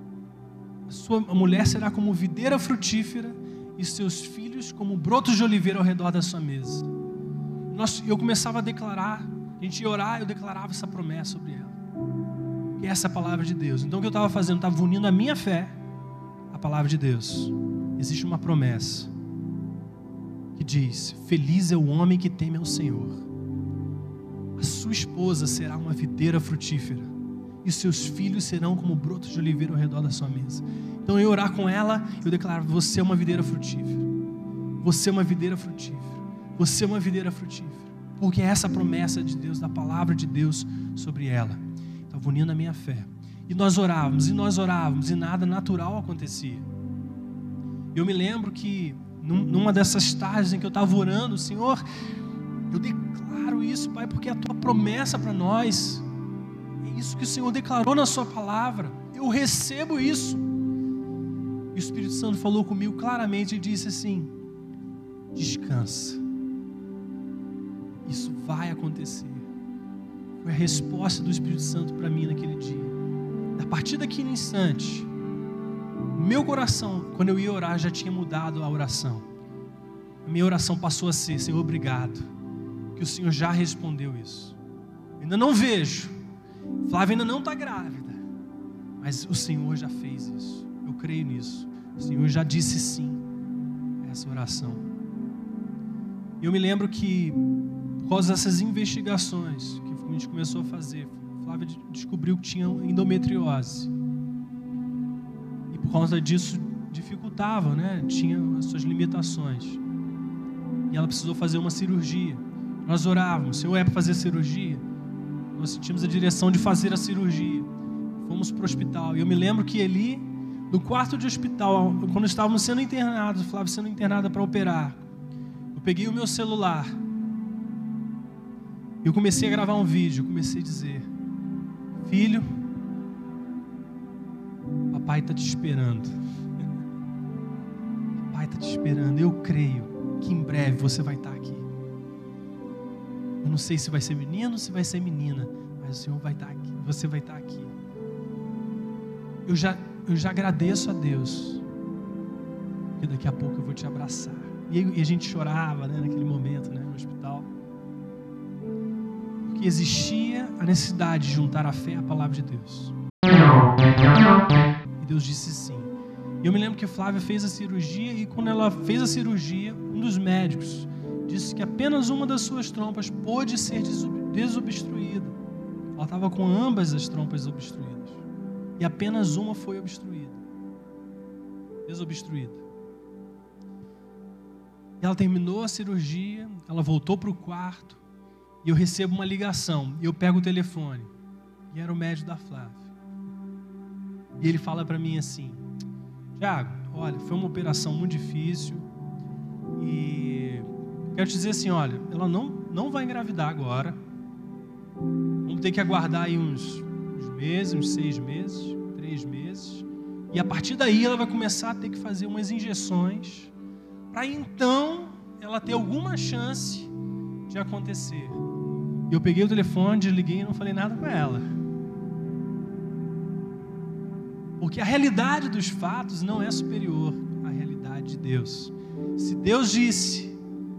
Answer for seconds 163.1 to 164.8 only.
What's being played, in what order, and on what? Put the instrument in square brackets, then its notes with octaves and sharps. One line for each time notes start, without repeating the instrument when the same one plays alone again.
[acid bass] F#3
E3
D3
C3
B2
C3
C3
D3
A3
G3
D3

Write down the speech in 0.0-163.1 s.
A sua a mulher será como videira frutífera e seus filhos como brotos de oliveira ao redor da sua mesa. Nós, eu começava a declarar, a gente ia orar, eu declarava essa promessa sobre ela. Que essa é a palavra de Deus. Então o que eu estava fazendo? Estava unindo a minha fé à palavra de Deus. Existe uma promessa que diz: Feliz é o homem que teme ao Senhor. A sua esposa será uma videira frutífera, e seus filhos serão como brotos de oliveira ao redor da sua mesa. Então eu orar com ela, eu declaro: Você é uma videira frutífera. Você é uma videira frutífera. Você é uma videira frutífera. Porque é essa promessa de Deus, da palavra de Deus sobre ela. Estava unindo a minha fé. E nós orávamos, e nós orávamos, e nada natural acontecia. Eu me lembro que numa dessas tardes em que eu estava orando, Senhor, eu declaro isso, Pai, porque é a tua promessa para nós. É isso que o Senhor declarou na sua palavra. Eu recebo isso. E o Espírito Santo falou comigo claramente e disse assim: descansa. Isso vai acontecer. Foi a resposta do Espírito Santo para mim naquele dia. A partir daquele instante, meu coração, quando eu ia orar, já tinha mudado a oração. A minha oração passou a ser: Senhor, obrigado, que o Senhor já respondeu isso. Ainda não vejo, Flávia ainda não está grávida, mas o Senhor já fez isso. Eu creio nisso. O Senhor já disse sim a essa oração. Eu me lembro que, por causa dessas investigações que a gente começou a fazer, Flávia descobriu que tinha endometriose. Por causa disso dificultava, né? Tinha as suas limitações. E ela precisou fazer uma cirurgia. Nós orávamos, Senhor, é para fazer cirurgia? Nós sentimos a direção de fazer a cirurgia. Fomos para o hospital. E eu me lembro que ali, no quarto de hospital, quando estávamos sendo internados, Flávia sendo internada para operar, eu peguei o meu celular. E eu comecei a gravar um vídeo. Comecei a dizer: Filho, papai está te esperando. Papai está te esperando. Eu creio que em breve você vai estar aqui. Eu não sei se vai ser menino ou se vai ser menina, mas o Senhor vai estar aqui. Você vai estar aqui. Eu já, eu já agradeço a Deus, que daqui a pouco eu vou te abraçar. E, e a gente chorava né, naquele momento né, no hospital. Porque existia a necessidade de juntar a fé à palavra de Deus.